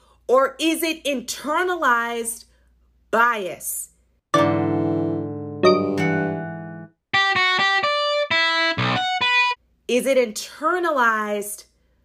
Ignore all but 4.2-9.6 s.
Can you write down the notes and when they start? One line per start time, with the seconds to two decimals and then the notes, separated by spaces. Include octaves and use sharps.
4.34 G#2 D3 E3 D5
5.63 G2 F#3 D#5 D7
5.98 E3 F#5
7.14 G4
7.36 F#4
7.59 G4
7.84 D5
8.31 E4
8.78 B1
8.96 F#5
9.21 B4